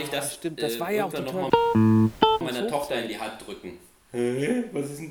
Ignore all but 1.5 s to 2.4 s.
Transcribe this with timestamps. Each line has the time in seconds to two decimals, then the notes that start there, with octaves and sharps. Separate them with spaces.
1.53 A#4
1.75 A2
2.23 A4